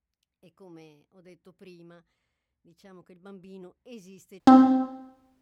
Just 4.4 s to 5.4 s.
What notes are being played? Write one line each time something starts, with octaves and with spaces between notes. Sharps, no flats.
C4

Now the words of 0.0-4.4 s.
e come ho detto prima, diciamo che il bambino esiste